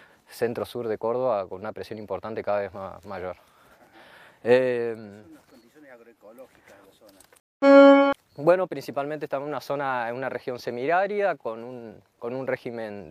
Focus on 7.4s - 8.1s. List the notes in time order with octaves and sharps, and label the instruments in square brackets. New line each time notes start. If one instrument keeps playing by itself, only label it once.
[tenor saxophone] C#4